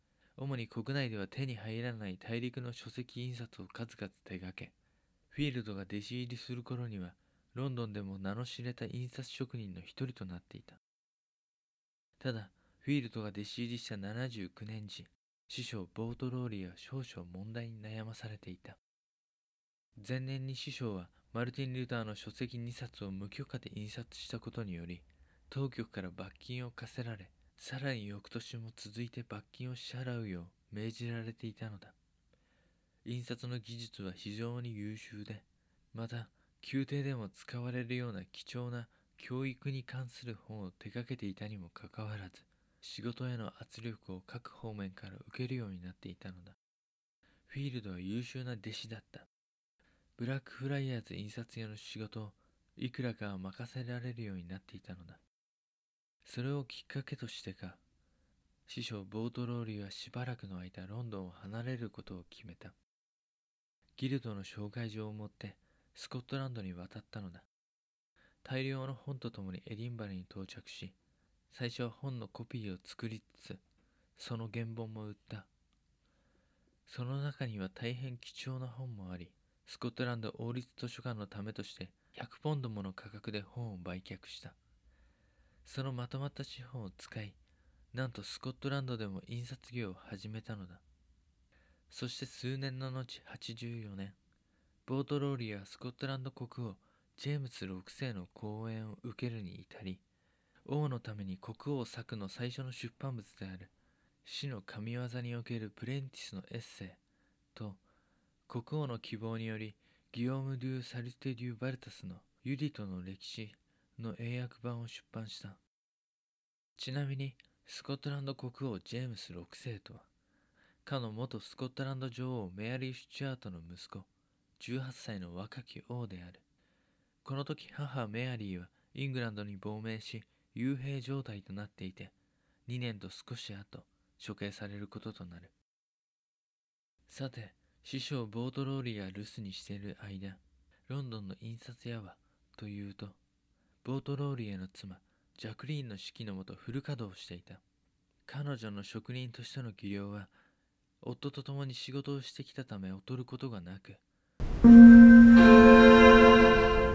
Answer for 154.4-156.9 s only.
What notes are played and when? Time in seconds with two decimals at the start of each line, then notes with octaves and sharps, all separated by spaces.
154.64 A#3 C5
155.36 A3 F4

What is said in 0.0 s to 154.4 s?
主に国内では手に入らない大陸の書籍印刷を数々手掛けフィールドが弟子入りする頃にはロンドンでも名の知れた印刷職人の一人となっていた。ただフィールドが弟子入りした79年時 師匠ボートローリーは少々問題に悩まされていた。前年に師匠はマルティン・リュターの書籍2冊を無許可で印刷したことにより 当局から罰金を課せられさらに翌年も続いて罰金を支払うよう命じられていたのだ。印刷の技術は非常に優秀でまた宮廷でも使われるような貴重な教育に関する本を手掛けていたにもかかわらず仕事への圧力を各方面から受けるようになっていたのだ。フィールドは優秀な弟子だった。ブラックフライヤーズ印刷屋の仕事をいくらかは任せられるようになっていたのだ。それをきっかけとしてか師匠ボートローリーはしばらくの間ロンドンを離れることを決めた。ギルドの紹介状を持ってスコットランドに渡ったのだ。大量の本とともにエディンバラに到着し最初は本のコピーを作りつつその原本も売った。その中には大変貴重な本もあり スコットランド王立図書館のためとして100ポンドもの価格で本を売却した。そのまとまった資本を使いなんとスコットランドでも印刷業を始めたのだ。そして数年の後84年 ボートローリーはスコットランド国王 ジェームス6世の講演を受けるに至り 王のために国王作の最初の出版物である死の神業におけるプレンティスのエッセイと国王の希望によりギオーム・デュ・サルテ・デュ・バルタスのユディトの歴史の英訳版を出版した。ちなみにスコットランド国王ジェームス6世とは かの元スコットランド女王メアリー・シュチュアートの息子 18歳の若き王である。この時母メアリーはイングランドに亡命し幽閉状態となっていて 2年と少し後 処刑されることとなる。さて師匠ボートローリーが留守にしている間ロンドンの印刷屋はというとボートローリーの妻ジャクリーンの指揮のもとフル稼働していた。彼女の職人としての技量は夫と共に仕事をしてきたため劣ることがなく